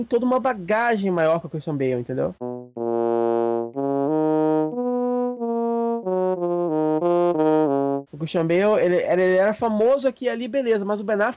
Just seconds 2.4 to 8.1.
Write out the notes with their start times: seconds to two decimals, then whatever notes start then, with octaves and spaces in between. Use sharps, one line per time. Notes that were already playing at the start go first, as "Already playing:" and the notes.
Already playing: B2
2.77 A#2
3.75 C#3
4.08 D#3
4.73 B3
5.38 A#3
6.04 F#3
6.37 F3
6.69 D#3
7.01 F3
7.34 D#3
7.67 C#3